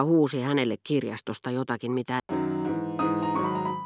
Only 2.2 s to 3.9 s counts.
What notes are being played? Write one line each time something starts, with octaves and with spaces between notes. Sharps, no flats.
F#2 D#3 F#3
G#2 E3
G#2 E3 D#6
A#5
G#2 D#3 F#3 C#6
B5
A#5
B5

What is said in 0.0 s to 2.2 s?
huusi hänelle kirjastosta jotakin, mitä